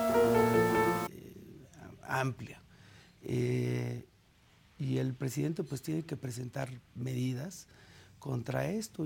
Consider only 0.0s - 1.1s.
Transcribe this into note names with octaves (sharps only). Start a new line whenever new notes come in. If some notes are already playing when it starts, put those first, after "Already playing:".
Already playing: A#3 E5
B1
A#4
A#2
A#2 A4
F3 A4
A2
A4
F3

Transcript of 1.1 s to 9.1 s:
amplia. Y el presidente pues tiene que presentar medidas contra esto.